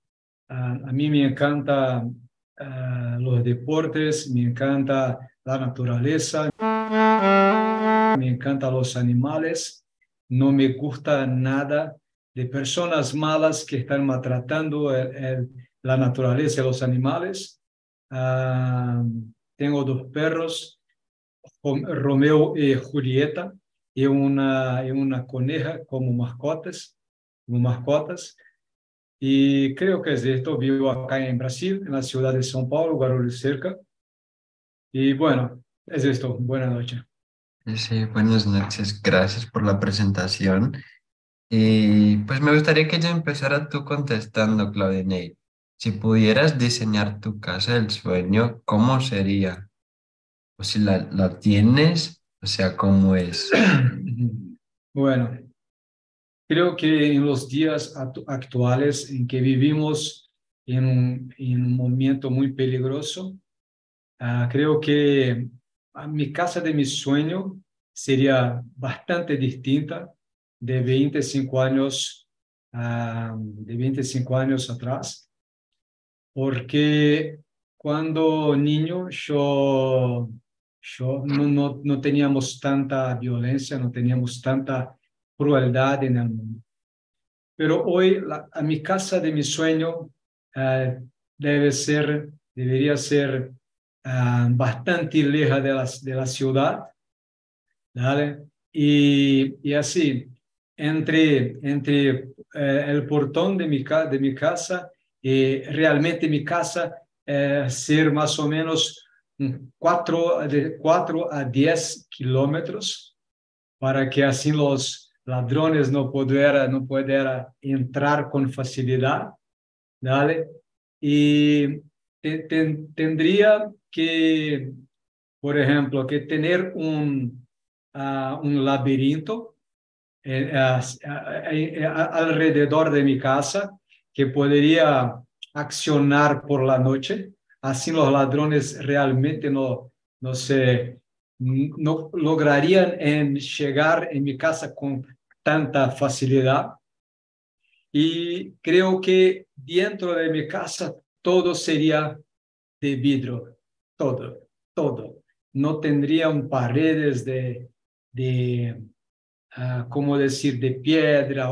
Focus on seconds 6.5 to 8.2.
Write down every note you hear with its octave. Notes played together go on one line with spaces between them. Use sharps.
A3
A3
G3
A3
A3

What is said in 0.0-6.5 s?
a mí me encanta uh, los deportes, me encanta la naturaleza,